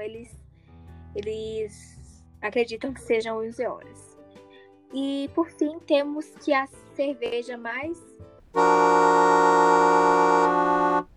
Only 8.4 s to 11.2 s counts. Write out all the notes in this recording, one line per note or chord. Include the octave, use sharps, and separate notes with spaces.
F3 D4 F#4 A#4